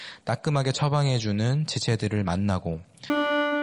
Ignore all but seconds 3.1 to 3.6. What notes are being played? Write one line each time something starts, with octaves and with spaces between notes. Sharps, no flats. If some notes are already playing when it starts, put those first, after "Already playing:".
Already playing: D4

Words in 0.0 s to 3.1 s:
따끔하게 처방해 주는 지체들을 만나고